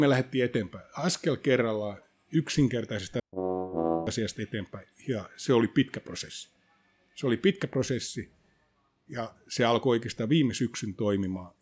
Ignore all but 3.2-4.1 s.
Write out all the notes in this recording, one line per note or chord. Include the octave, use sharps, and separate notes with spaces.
F#2
E2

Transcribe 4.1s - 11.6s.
asiasta eteenpäin. Ja se oli pitkä prosessi. Se oli pitkä prosessi. Ja se alkoi oikeastaan viime syksyn toimimaan.